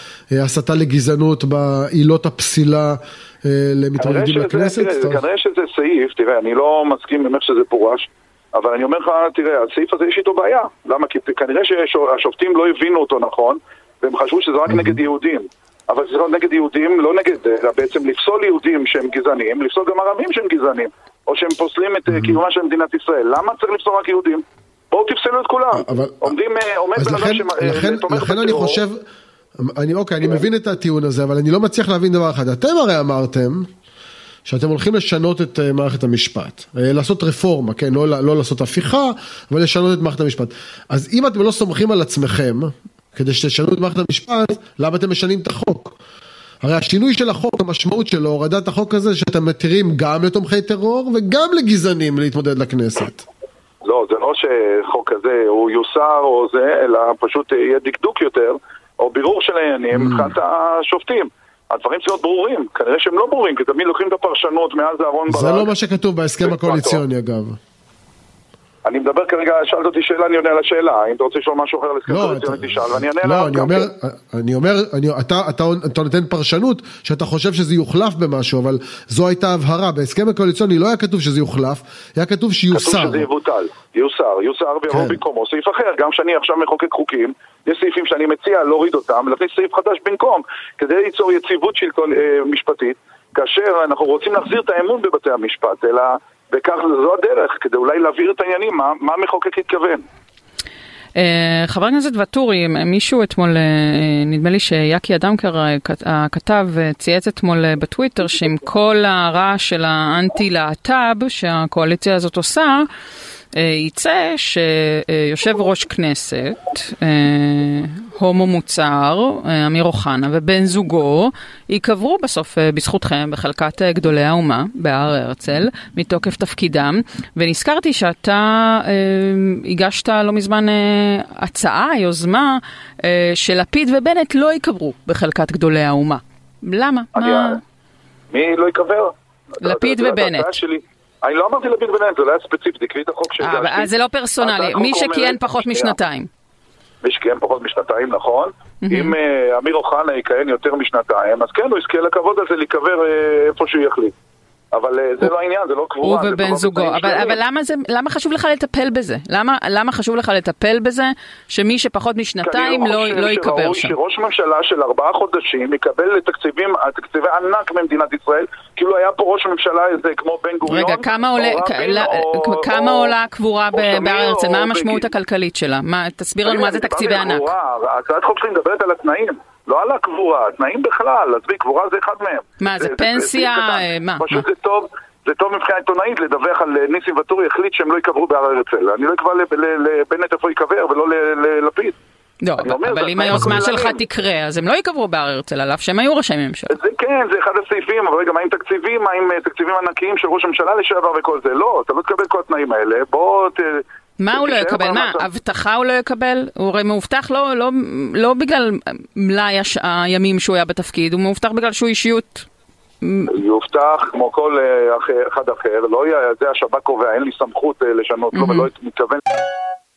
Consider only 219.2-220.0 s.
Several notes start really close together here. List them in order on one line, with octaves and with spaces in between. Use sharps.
G5 C#5 E5 F#5